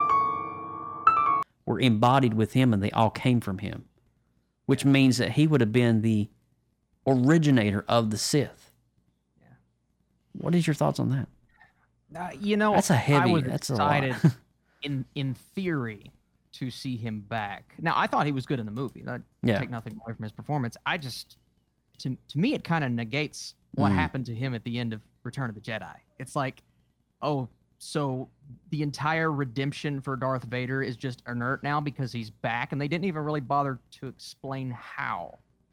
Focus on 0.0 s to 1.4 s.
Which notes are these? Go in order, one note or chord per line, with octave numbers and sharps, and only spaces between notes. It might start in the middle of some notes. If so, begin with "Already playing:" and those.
Already playing: D6
C#6
E6
D6
C#6